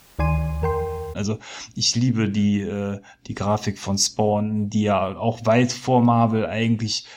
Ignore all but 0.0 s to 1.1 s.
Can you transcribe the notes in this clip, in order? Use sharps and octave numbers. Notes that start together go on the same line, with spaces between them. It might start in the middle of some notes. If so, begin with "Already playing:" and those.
D2 D#3 D5 G#5 C6 D#7
E2 A#4 G5 C6